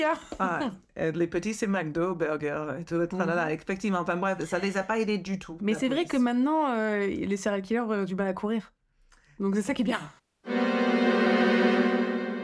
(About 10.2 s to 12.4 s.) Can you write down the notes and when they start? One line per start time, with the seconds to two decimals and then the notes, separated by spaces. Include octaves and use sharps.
10.49 G3 G#3 A#3 B3 F#4 C5